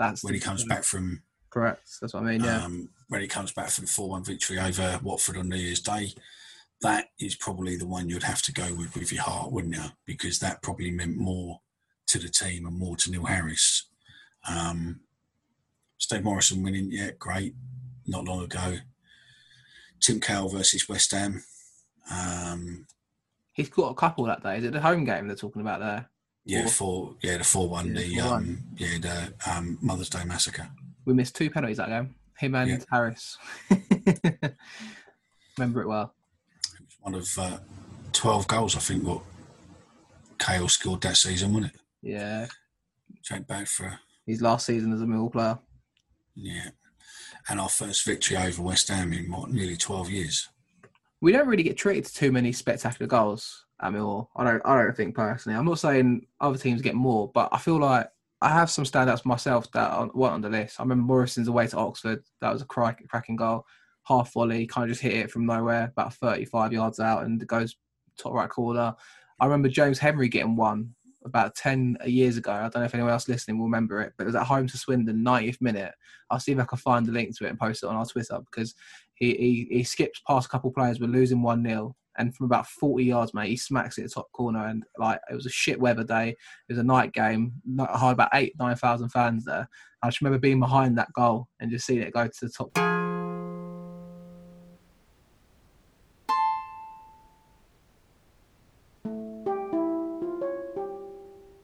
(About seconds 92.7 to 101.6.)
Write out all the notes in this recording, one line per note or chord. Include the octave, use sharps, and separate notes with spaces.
F3 G#4
A5 C6
A3
G4
E4
F4
C#5
G4